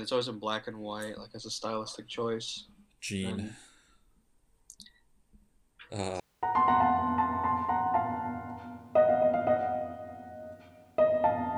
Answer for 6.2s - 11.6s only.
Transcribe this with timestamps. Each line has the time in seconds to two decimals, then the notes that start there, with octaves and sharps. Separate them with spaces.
6.43 F#5 A#5
6.55 A5 C6
6.68 F#5 A#5
6.80 F5 A5
7.18 A5 C6
7.44 A5 C6
7.69 F#5 A#5
7.94 F5 A5
8.95 D#5 F#5
9.09 F5
9.22 D#5
9.34 F5
9.47 D#5 F#5
10.98 D#5
11.24 F5 A5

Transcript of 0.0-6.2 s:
it's always in black and white, like as a stylistic choice. Gene. Is